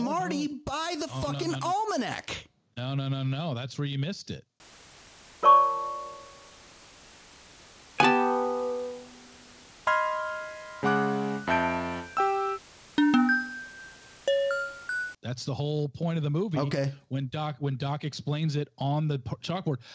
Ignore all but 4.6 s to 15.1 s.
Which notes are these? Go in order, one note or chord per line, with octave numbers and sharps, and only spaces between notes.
F4 A#4 C#5 D5 A5 C#6
B3 G4 B4 G#5 A5
D#5 B5 C6 F6 G#6
C#3 G#3 F#5 D6 F#6
F2 E5 A5 G6 D7
G4 G5 E6
D4
B3
G6
C#5
F6
F#6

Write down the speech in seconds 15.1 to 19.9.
That's the whole point of the movie. Okay. When Doc when Doc explains it on the chalkboard,